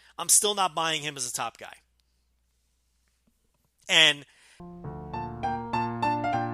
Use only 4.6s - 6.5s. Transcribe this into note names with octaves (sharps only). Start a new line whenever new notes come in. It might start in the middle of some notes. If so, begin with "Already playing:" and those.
Already playing: F3
D2
A#2 A5
A#3 G5
A#2 A5
D4 A5
F5
A#2 G5